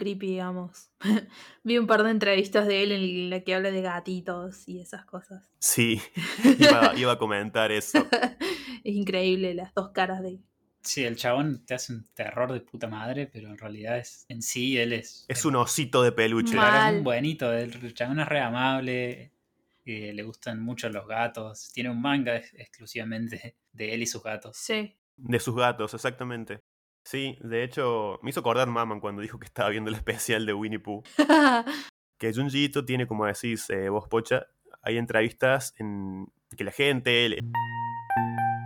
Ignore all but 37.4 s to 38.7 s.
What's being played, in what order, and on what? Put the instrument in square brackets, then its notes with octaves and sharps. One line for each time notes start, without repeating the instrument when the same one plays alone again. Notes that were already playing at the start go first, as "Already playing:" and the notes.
Already playing: [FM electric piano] A#2
A#5
G5
A#2 A5
G5